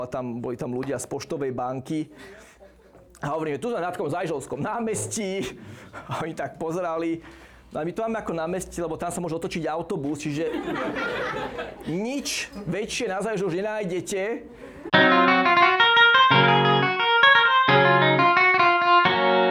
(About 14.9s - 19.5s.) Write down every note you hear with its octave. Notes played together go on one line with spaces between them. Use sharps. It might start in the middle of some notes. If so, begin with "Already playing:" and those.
F#3 C4 D#4
F4
F#4
F4
F4
F#4
A#4
A#4
C5
C#3 F#3 A#3 A#4
A#4
G#4
G#4
F#4
A#4
C#5
A#4
C5
C#3 F#3 C#4 G#4
F4
D#4
F4
F#4
F#4
F4
F4
F#3 A#3 C#4 F#4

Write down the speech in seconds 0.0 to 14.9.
tam, boli tam ľudia z poštovej banky a hovorím, že tu sme na takom Zajžovskom námestí a oni tak pozerali. No a my to máme ako námestie, lebo tam sa môže otočiť autobus, čiže nič väčšie na Zajžov nenájdete